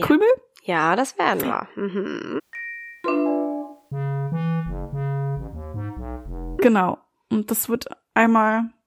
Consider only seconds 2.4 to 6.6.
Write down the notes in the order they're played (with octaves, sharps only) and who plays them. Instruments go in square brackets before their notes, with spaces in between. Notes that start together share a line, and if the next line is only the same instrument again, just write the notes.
[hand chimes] A#6 D7
[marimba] D4 C6 [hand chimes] F4 B4 E5
[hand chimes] D5 G#5
[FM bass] C#3
E3
F#1
C#3
A1
D#2
G#2
B1
F1